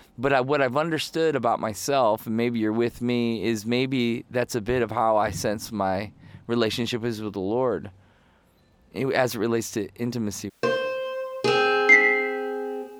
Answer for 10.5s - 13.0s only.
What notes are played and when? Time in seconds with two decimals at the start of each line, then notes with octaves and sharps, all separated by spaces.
10.63 C5
11.44 C4 G#4
11.89 B6 C7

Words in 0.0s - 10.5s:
but I, what I've understood about myself, and maybe you're with me, is maybe that's a bit of how I sense my relationship is with the Lord as it relates to intimacy